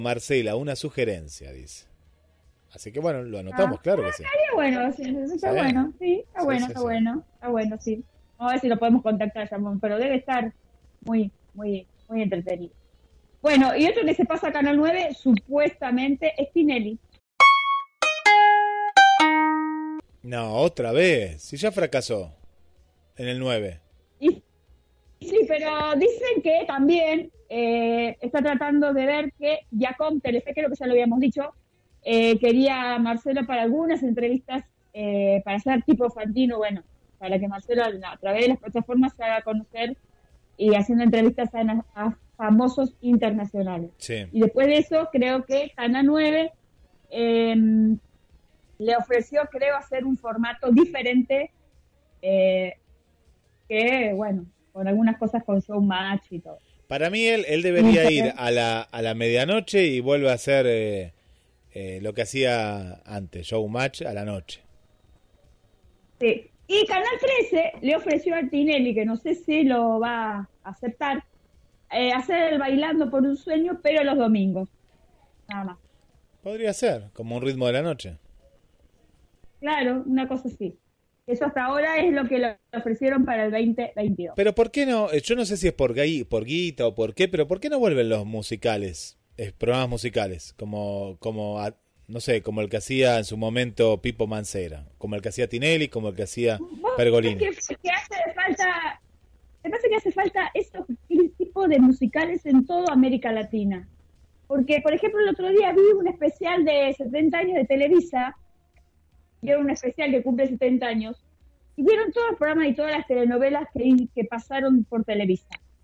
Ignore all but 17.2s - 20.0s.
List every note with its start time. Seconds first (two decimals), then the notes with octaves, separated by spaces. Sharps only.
17.40 C#6
18.02 D#5
18.26 G#4
18.97 G5
19.20 D#4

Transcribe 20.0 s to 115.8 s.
No, otra vez. Si ya fracasó en el 9. Y, sí, pero dicen que también eh, está tratando de ver que Yacom Telefe, creo que ya lo habíamos dicho, eh, quería a Marcelo para algunas entrevistas eh, para hacer tipo Fantino, bueno, para que Marcelo a, través de las plataformas se haga conocer y haciendo entrevistas a, a famosos internacionales. Sí. Y después de eso, creo que Canal 9 eh, le ofreció, creo, hacer un formato diferente eh, que, bueno, con algunas cosas con showmatch y todo. Para mí él, él debería ir a la, a la medianoche y vuelve a hacer eh, eh, lo que hacía antes, showmatch a la noche. Sí. Y Canal 13 le ofreció a Tinelli, que no sé si lo va a aceptar, hacer el bailando por un sueño, pero los domingos. Nada más. Podría ser, como un ritmo de la noche. Claro, una cosa así. Eso hasta ahora es lo que le ofrecieron para el 2022. Pero ¿por qué no? Eh, Yo no sé si es por, gui- por guita o por qué, pero ¿por qué no vuelven los musicales? Eh, programas musicales, como, como a- no sé, como el que hacía en su momento Pipo Mancera, como el que hacía Tinelli, como el que hacía Pergolini. Que, que hace falta, me parece que hace falta estos tipo de musicales en toda América Latina. Porque, por ejemplo, el otro día vi un especial de 70 años de Televisa, era un especial que cumple 70 años, y vieron todos los programas y todas las telenovelas que, que pasaron por Televisa.